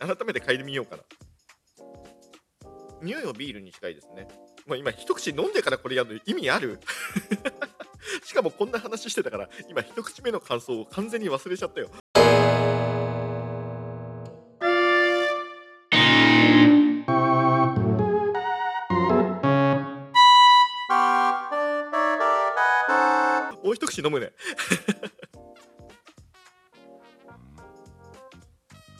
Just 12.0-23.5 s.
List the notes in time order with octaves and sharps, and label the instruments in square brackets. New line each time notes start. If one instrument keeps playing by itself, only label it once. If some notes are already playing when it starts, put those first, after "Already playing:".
[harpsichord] E2 A#2 G#4 B4 D#5
[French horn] F4 [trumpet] D5 [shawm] F5 [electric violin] A6
[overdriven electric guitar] A#2 D#4 [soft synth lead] C#3
[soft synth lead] D4
[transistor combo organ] C3 E4 G5 C#6
F#2 A2
G#4
F#5 A#5
F#2 F3 A#5 C6
F#3 B3 G#4 A4 E5
C#3
[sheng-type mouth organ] B5
[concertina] B3 G4 G5 C6 C#6 F6
D4 D5
D#4 C#5 D5 E5
G4 A4 A#4 D5 E5
B4 D#5 F#5 G#5
C#4 D#4 A4 C5 F#5 A5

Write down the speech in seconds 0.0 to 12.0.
改めて嗅いでみようかな。匂いはビールに近いですね。まあ、今、一口飲んでからこれやるの意味ある？しかもこんな話してたから、今一口目の感想を完全に忘れちゃったよ。